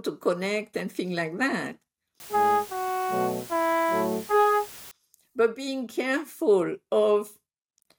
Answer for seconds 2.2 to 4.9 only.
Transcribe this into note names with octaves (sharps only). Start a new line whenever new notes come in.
A2 G#3 G#4
F#4
B2 F#3 A3
E4
A2 F#3 A3
G#4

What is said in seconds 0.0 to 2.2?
to connect and things like that.